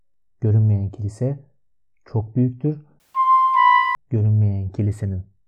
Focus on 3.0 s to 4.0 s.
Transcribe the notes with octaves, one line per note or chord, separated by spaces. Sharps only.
C6
B5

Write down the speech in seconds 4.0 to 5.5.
Görünmeyen kilisenin